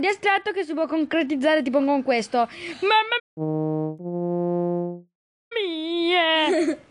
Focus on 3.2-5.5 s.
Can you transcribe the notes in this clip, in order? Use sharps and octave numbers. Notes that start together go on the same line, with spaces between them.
D#3
F3